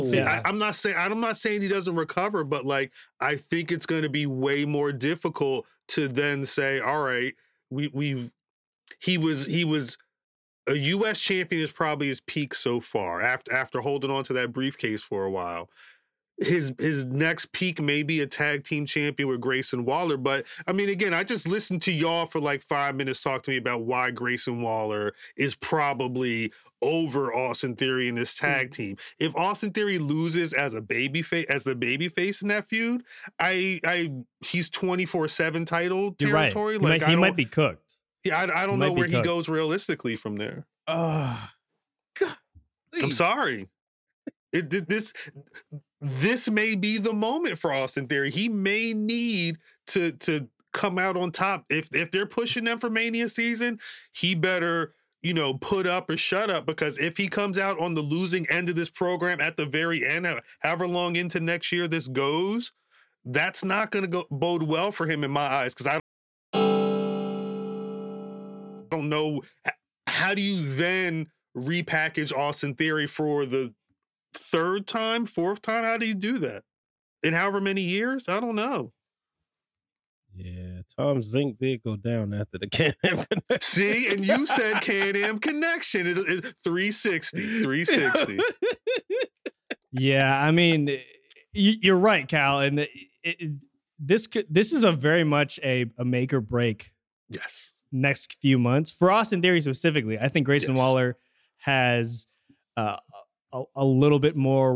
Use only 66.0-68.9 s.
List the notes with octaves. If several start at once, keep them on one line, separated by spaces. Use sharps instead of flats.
D3 E3 G3 C4 E4